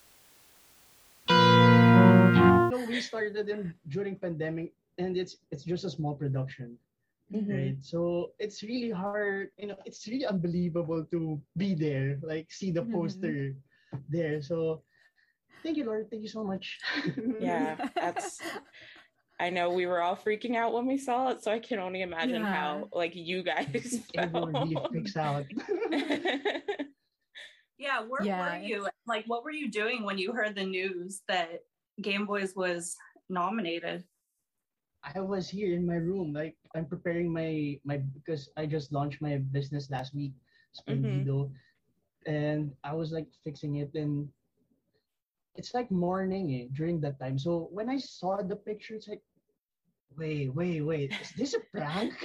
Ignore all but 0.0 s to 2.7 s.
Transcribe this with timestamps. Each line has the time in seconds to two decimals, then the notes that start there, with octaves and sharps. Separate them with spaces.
1.30 A#2 F3 A#3 B4
1.91 F#3
2.36 F#2 F4